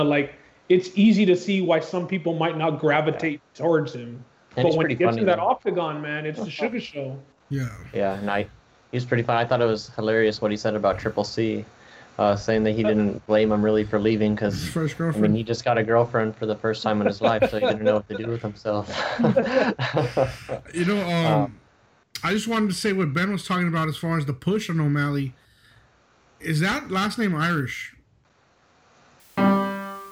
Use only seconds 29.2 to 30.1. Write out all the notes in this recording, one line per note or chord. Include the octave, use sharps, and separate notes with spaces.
G3